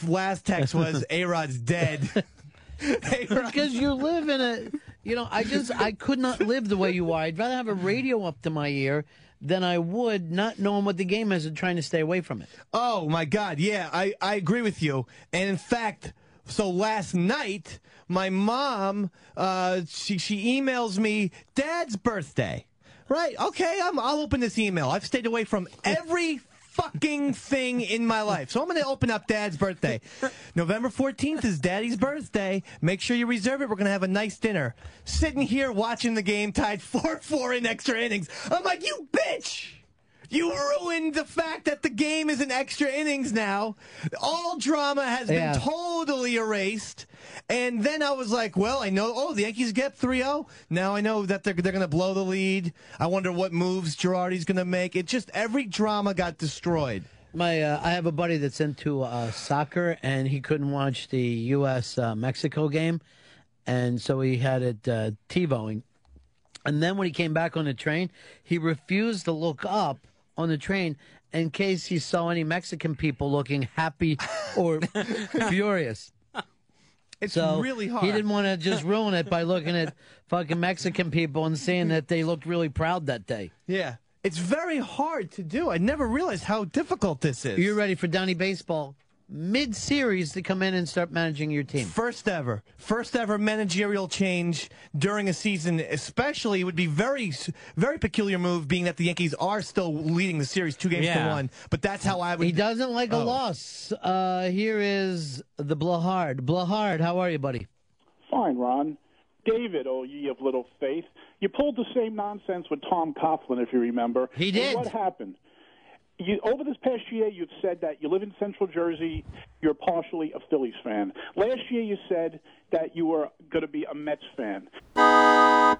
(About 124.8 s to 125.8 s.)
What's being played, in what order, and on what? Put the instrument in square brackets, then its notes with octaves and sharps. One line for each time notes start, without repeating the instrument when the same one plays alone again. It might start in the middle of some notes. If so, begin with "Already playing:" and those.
[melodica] B3 D#4 G#4 B5